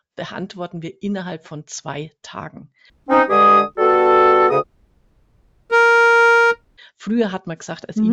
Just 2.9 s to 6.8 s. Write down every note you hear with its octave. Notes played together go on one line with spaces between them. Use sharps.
C4 C#4 D#4
G2 D3 G#3 G4 G#4 D#6
G3 B3 F#4 A4
D2 C#3 D#6
A#4